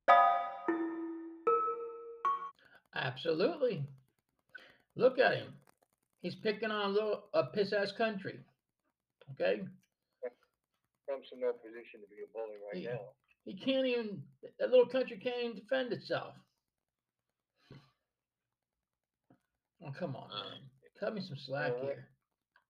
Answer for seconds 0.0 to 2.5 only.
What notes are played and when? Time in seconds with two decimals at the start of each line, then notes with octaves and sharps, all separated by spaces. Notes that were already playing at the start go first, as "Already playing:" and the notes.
0.08 C#5 D5 F5 G5 B5 D#6
0.68 E4
1.47 A#4
2.25 C#6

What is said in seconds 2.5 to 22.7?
Absolutely. Look at him. He's picking on a little a piss ass country. Okay? Trump's in no position to be a bully right Yeah. now. He can't even that little country can't even defend itself. Oh come on, Uh, man. Cut me some slack well, here.